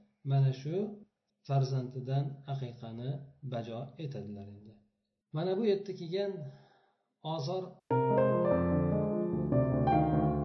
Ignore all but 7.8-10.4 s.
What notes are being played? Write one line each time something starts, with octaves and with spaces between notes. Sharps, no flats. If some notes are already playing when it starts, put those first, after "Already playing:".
C3 A#4
G#3
C5
F3
D5
F2
D3
G#3
F3
D2
C3 D5
D2
G5
D#3 F5
D2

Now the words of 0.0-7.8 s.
mana shu farzandidan aqiqani bajo etadilar endi. Mana bu yerda kelgan ozor